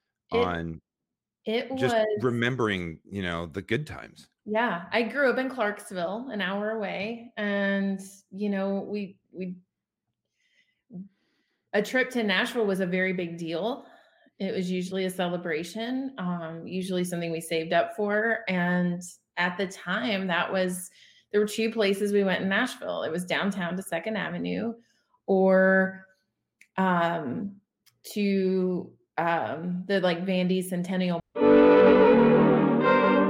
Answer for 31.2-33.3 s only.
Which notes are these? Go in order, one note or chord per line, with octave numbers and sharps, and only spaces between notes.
G3 B3 D4 A4 B4
D#3 G3 A#3 C#4
G3 B3 D4 A#4 C5